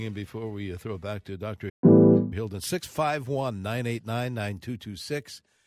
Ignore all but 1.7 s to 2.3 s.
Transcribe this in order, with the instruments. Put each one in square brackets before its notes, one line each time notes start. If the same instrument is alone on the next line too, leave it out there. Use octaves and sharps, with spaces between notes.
[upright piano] A2 E3 G3 B3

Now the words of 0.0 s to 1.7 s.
And before we uh, throw it back to Dr.